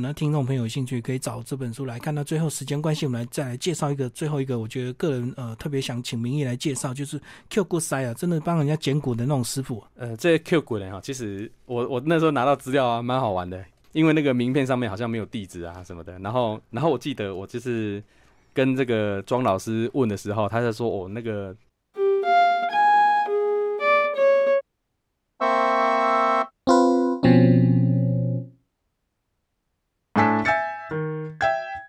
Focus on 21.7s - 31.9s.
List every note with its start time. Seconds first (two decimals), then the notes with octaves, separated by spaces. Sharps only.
21.96 G4
22.25 F5
22.71 G#5
23.29 G#4
23.80 D5
24.15 C#5
25.41 A#3 C4 C5 E5 C#6 E6
26.67 C4 F4 B4
27.23 B2 F3 C4 C#4
30.16 A2 D4 A4 G#5 A5 B6
30.45 E5 G#5 E6 G6 A6 C#7
30.91 D#3
31.41 E5 G5 G#6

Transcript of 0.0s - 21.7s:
那听众朋友有兴趣可以找这本书来看。到最后时间关系，我们来再来介绍一个最后一个，我觉得个人呃特别想请明义来介绍，就是 Q 骨塞啊，真的帮人家捡骨的那种师傅。呃，这 Q 骨人哈，其实我我那时候拿到资料啊，蛮好玩的，因为那个名片上面好像没有地址啊什么的。然后然后我记得我就是跟这个庄老师问的时候，他在说哦那个。